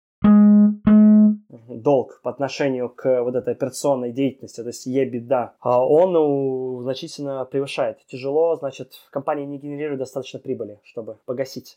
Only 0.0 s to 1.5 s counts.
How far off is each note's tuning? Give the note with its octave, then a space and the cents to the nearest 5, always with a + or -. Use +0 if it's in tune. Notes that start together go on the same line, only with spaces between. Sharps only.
G#3 +5
G#3 +40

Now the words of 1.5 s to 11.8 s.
долг по отношению к вот этой операционной деятельности, то есть EBITDA, а он значительно превышает. Тяжело, значит, компания не генерирует достаточно прибыли, чтобы погасить.